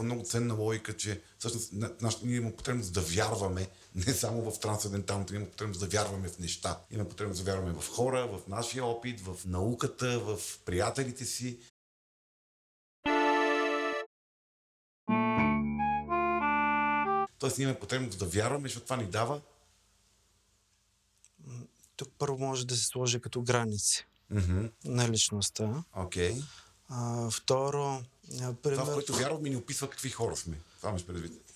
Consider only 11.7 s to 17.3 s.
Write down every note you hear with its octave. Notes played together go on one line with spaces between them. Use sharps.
D4 F4 A4 D5 E5 E6
A#2 A3
D2 C#7 D7
G#5
F4
D4
G4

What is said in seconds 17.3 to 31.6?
Тоест ние имаме потребност да вярваме, защото това ни дава. Тук първо може да се сложи като граници mm-hmm. на личността. Okay. А, второ, Пример... Това, в което вярваме, ни описва какви хора сме. Това ме предвид.